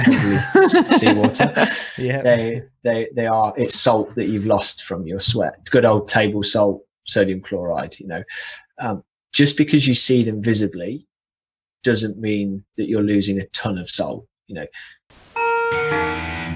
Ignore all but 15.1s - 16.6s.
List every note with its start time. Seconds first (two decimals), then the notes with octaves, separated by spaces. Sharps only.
15.36 A#4 A#5
15.72 D3 F#5
15.91 E2 D#4 G#4 F5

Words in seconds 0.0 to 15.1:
Yeah. seawater. Yeah. they they they are it's salt that you've lost from your sweat. Good old table salt sodium chloride you know. Um, just because you see them visibly doesn't mean that you're losing a ton of salt you know.